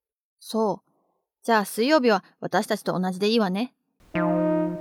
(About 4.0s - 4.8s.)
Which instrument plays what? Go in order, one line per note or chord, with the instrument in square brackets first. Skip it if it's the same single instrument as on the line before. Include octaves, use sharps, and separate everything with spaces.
[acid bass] F3 [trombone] D#4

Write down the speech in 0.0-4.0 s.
そう。じゃあ水曜日は私たちと同じでいいわね。